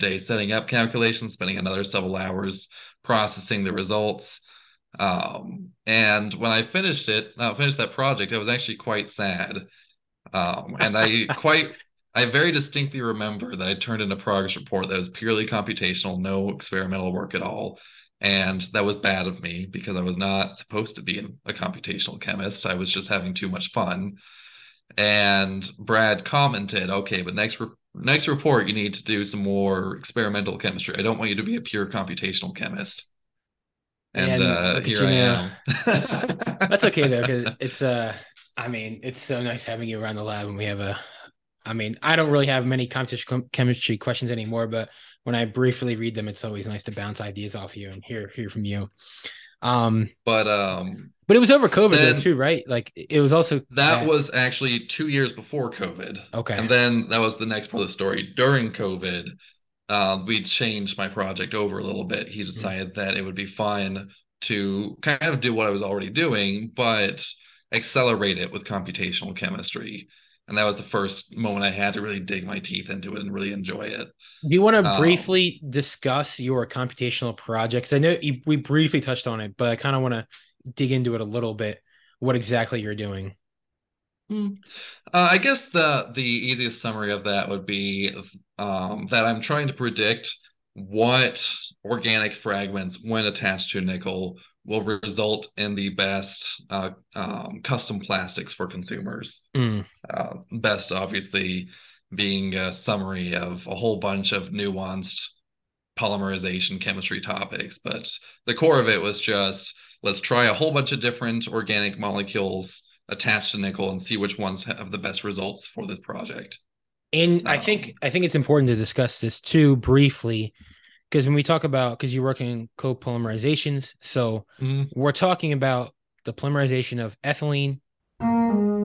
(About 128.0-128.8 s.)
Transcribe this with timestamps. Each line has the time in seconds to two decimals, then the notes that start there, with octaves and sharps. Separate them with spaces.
128.21 A#3
128.49 G#3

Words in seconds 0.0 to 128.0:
day setting up calculations, spending another several hours processing the results. Um, and when I finished it, uh, finished that project, I was actually quite sad. Um, and I quite, I very distinctly remember that I turned in a progress report that was purely computational, no experimental work at all. And that was bad of me because I was not supposed to be a computational chemist. I was just having too much fun. And Brad commented, "Okay, but next re- next report, you need to do some more experimental chemistry. I don't want you to be a pure computational chemist." And, uh, here you I am. That's okay though, because it's uh, I mean, it's so nice having you around the lab, and we have a. I mean, I don't really have many computational chemistry questions anymore, but when I briefly read them, it's always nice to bounce ideas off you and hear hear from you. Um, But um, but it was over COVID though too, right? Like it was also that was actually two years before COVID. okay. And then that was the next part of the story. During COVID, uh, we changed my project over a little bit. He decided that it would be fun to kind of do what I was already doing, but accelerate it with computational chemistry. And that was the first moment I had to really dig my teeth into it and really enjoy it. Do you want to Um, briefly discuss your computational projects? I know you, we briefly touched on it, but I kind of want to dig into it a little bit. What exactly you're doing? Uh, I guess the the easiest summary of that would be um, that I'm trying to predict what organic fragments, when attached to nickel, will result in the best uh, um, custom plastics for consumers. Mm, Uh, best, obviously, being a summary of a whole bunch of nuanced polymerization chemistry topics, but the core of it was just let's try a whole bunch of different organic molecules attached to nickel and see which ones have the best results for this project. And I Um, think I think it's important to discuss this too briefly, because when we talk about because you work in copolymerizations, so we're talking about the polymerization of ethylene,